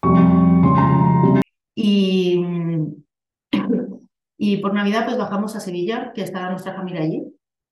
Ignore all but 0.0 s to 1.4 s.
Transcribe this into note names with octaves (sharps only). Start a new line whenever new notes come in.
F2 C3 G3 C4 C#6
C#3 F3 G#3 C6
A#5
C3 G3